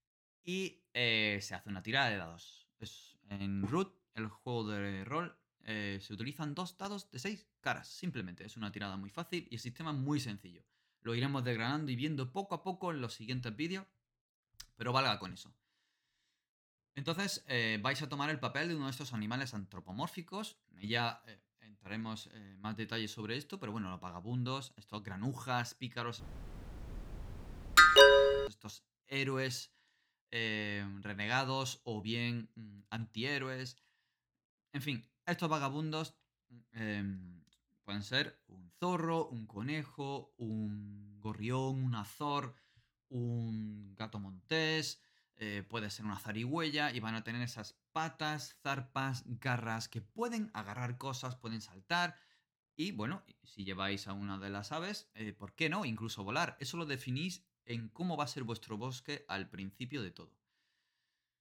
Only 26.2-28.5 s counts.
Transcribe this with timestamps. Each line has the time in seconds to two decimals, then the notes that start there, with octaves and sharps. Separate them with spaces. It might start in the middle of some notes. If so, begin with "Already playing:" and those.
27.77 D#6 F6 G6 A6 B6
27.96 G#4 C#5 B5 G6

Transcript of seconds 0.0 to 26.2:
y eh, se hace una tirada de dados. Es en Root, el juego de rol, eh, se utilizan dos dados de seis caras, simplemente. Es una tirada muy fácil y el sistema es muy sencillo. Lo iremos desgranando y viendo poco a poco en los siguientes vídeos, pero valga con eso. Entonces eh, vais a tomar el papel de uno de estos animales antropomórficos. Ya eh, entraremos en más detalles sobre esto, pero bueno, los vagabundos, estos granujas, pícaros,